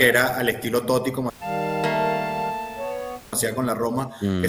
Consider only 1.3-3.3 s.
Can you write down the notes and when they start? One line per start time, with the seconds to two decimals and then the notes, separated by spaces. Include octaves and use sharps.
1.42 D#3 G3 F5 A5
1.84 A3 A#3
2.78 B3 C#5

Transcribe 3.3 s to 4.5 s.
hacía con la Roma, que mm.